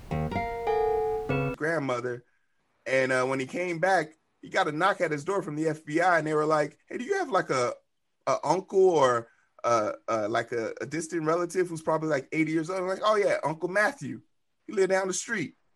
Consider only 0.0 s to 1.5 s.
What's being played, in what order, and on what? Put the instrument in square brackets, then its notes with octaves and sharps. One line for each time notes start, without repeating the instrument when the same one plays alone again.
[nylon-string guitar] D#2
A#4 F5
[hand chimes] A4 F#5 G#5
[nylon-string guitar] C#3 [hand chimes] C4 B4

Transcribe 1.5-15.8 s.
grandmother. And uh, when he came back, he got a knock at his door from the FBI, and they were like, "Hey, do you have like a, a uncle or uh, uh, like a, a, distant relative who's probably like 80 years old?" I'm like, "Oh yeah, Uncle Matthew. He lived down the street."